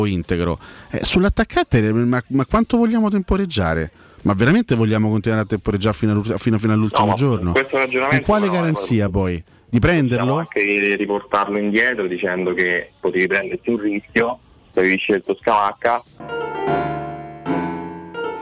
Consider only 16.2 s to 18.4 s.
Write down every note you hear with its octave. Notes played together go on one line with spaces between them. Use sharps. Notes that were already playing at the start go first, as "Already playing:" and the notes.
Already playing: D2 E3 F4
A#4
A4
G4
D2 C#3 E3 F4
F2 C#3 E3 A4
A#4
A4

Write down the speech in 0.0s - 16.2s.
integro. Eh, sull'attaccante, ma, ma quanto vogliamo temporeggiare? Ma veramente vogliamo continuare a temporeggiare fino, fino, fino all'ultimo no, giorno? Con quale garanzia poi? Di prenderlo? anche riportarlo indietro dicendo che potevi prenderti un rischio, avevi scelto Scamacca,